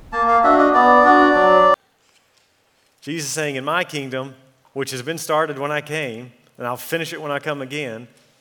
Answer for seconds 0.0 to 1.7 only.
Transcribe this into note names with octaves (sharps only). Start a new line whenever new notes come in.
A#3 A5
F5
D4 F#4 E5
D#5
B3 D5
D4 F#4
F#3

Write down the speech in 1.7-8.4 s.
Jesus is saying, In my kingdom, which has been started when I came, and I'll finish it when I come again,